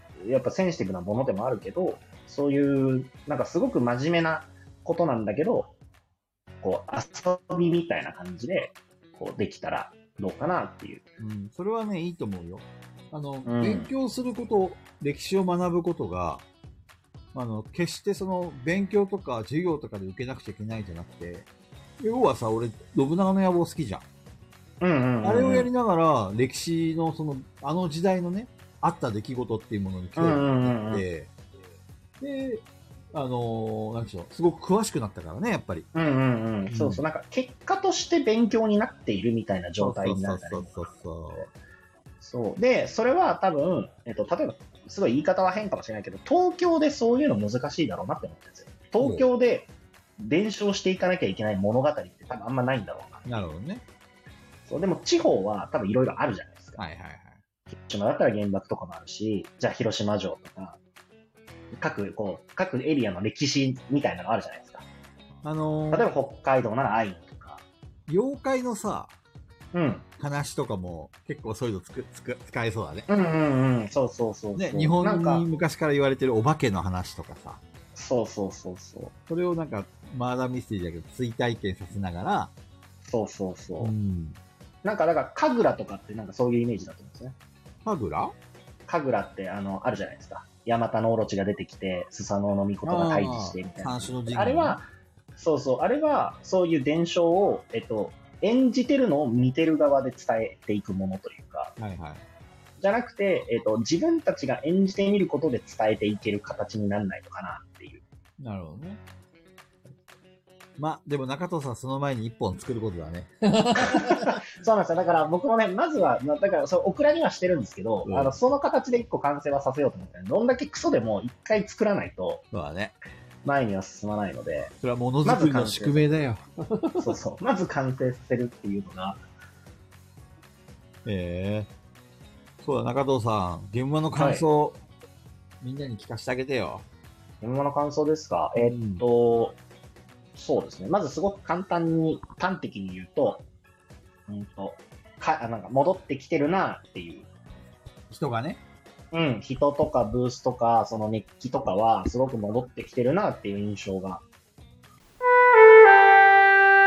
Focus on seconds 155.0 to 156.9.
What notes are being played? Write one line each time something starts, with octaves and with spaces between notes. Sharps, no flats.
B4
A4
G4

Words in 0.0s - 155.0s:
やっぱセンシティブなものでもあるけど、そういう、なんかすごく真面目なことなんだけど、こう遊びみたいな感じで、こうできたらどうかなっていう。うん。それはね、いいと思うよ。あの、うん勉強すること、歴史を学ぶことが、あの、決してその、勉強とか授業とかで受けなくちゃいけないんじゃなくて、要はさ、俺、信長の野望好きじゃん。うんうん、うん。あれをやりながら、歴史のその、あの時代のね、あった出来事っていうものに興味を持って、で、あのーなんでしょう、すごく詳しくなったからね、やっぱり。うんうんうん。そうそう。なんか結果として勉強になっているみたいな状態になったりそうそうそうそう。で、それは多分、えっと、例えば、すごい言い方は変かもしれないけど、東京でそういうの難しいだろうなって思ってるんですよ。東京で伝承していかなきゃいけない物語って多分あんまないんだろうな。なるほどね。そう、でも地方は多分いろいろあるじゃないですか。はいはいはい。広島だったら原爆とかもあるし、じゃあ広島城とか、各、こう、各エリアの歴史みたいなのあるじゃないですか。あの例えー、ば北海道ならアイヌとか。妖怪のさ、うん。話とかも結構そういうのつく、つく、使えそうだね。うんうんうん。そうそうそう。ね、日本に昔から言われてるお化けの話とかさ、そうそうそうそう。それをなんか、マーダーミステリーだけど、追体験させながら、そうそうそう。うん。なんか、だから、神楽とかってなんかそういうイメージだと思うんですね。神楽？神楽って、あの、あるじゃないですか。ヤマタノオロチが出てきて、スサノオノミコトが退治してみたいな。あれは、そうそう、あれはそういう伝承を、えっと、演じてるのを見てる側で伝えていくものというか、はいはい。じゃなくて、えっと、自分たちが演じてみることで伝えていける形にならないのかなっていう。なるほどね。まあ、でも中藤さんその前に一本作ることだね。そうなんですよ。だから僕もね、まずは、まあだから、そう、オクラにはしてるんですけど、うんあの、その形で一個完成はさせようと思ったら、どんだけクソでも一回作らないとそうだね。前には進まないので、それはものづくりの宿命だよ。そうそう。まず完成させるっていうのが、ええそうだ、中藤さん。現場の感想、みんなに聞かせてあげてよ。現場の感想ですか？えーっと、そうですね。まずすごく簡単に、端的に言うと、うんと、か、あなんか戻ってきてるなっていう。人がね。うん、人とかブースとか、その熱気とかは、すごく戻ってきてるなっていう印象が。